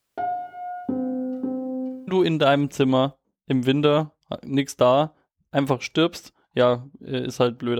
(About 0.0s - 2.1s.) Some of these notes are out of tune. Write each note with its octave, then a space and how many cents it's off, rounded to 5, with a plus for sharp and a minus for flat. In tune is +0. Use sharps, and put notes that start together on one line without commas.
F5 +45
C4 -35
C4 -20